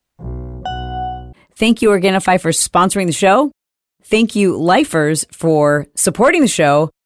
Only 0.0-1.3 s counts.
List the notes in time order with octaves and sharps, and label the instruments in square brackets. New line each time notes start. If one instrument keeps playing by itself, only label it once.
[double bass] B1
[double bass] B1 [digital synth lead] F#5